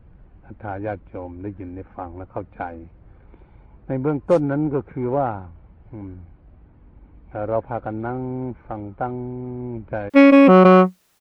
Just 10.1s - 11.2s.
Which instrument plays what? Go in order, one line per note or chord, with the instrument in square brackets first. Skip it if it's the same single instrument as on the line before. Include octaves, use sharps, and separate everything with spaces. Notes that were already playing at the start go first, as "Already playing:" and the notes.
[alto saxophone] C#4
C#4
F#3
F#3